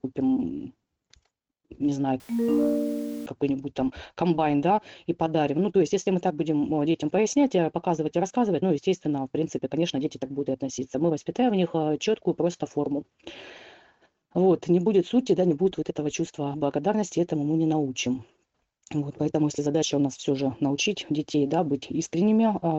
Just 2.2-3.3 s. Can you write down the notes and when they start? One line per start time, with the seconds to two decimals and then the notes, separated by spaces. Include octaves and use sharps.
2.29 A#3
2.39 A#4
2.48 D4
2.58 D5